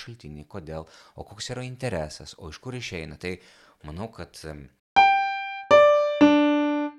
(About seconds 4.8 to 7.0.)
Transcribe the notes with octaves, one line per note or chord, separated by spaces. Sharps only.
G5
D5
D4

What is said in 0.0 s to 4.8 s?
šaltiniai, kodėl, o koks yra interesas, o iš kur išeina. Tai manau, kad